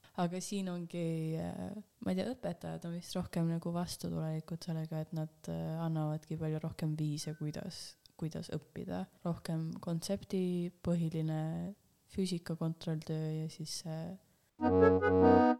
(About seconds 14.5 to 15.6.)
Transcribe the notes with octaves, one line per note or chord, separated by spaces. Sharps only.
F#2 B3 D#4
A4 C#5
F#2 G#4 B4
B3 D#4